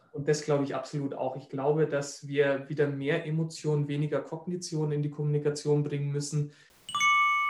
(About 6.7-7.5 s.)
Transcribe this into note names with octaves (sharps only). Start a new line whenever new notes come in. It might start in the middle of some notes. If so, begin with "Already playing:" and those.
F#7
D6
C#7